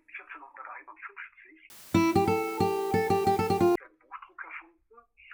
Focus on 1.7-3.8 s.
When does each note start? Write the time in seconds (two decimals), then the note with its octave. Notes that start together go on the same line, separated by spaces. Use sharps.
1.94 E4
2.15 G4
2.27 A4
2.60 G4
2.94 A4
3.10 G4
3.27 G4
3.39 A4
3.50 G4
3.60 F4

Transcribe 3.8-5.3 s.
den Buchdruck erfunden